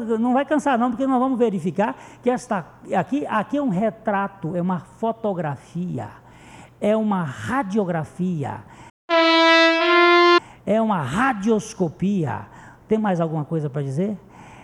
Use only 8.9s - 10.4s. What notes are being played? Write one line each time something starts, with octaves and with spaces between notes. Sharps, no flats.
E4
F4